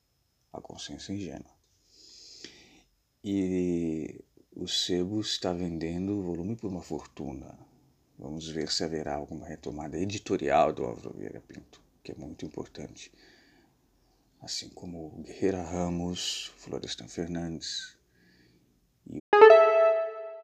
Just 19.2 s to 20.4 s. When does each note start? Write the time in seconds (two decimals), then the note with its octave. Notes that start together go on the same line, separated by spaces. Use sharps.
19.33 G#4
19.41 A4
19.50 E5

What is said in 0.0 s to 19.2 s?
A Consciência Ingênua. E o sebo está vendendo o volume por uma fortuna. Vamos ver se haverá alguma retomada editorial do Álvaro Vieira Pinto, que é muito importante. Assim como Guerreira Ramos, Florestan Fernandes e